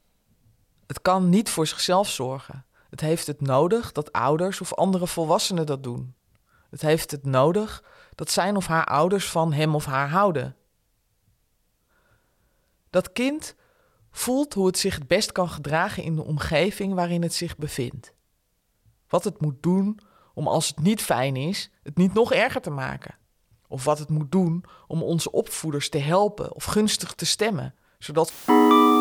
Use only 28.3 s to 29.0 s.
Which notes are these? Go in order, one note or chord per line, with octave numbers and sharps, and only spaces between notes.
B3 D#4 G#4 B5
D6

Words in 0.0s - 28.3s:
Het kan niet voor zichzelf zorgen. Het heeft het nodig dat ouders of andere volwassenen dat doen. Het heeft het nodig dat zijn of haar ouders van hem of haar houden. Dat kind voelt hoe het zich het best kan gedragen in de omgeving waarin het zich bevindt. Wat het moet doen om als het niet fijn is, het niet nog erger te maken. Of wat het moet doen om onze opvoeders te helpen of gunstig te stemmen, zodat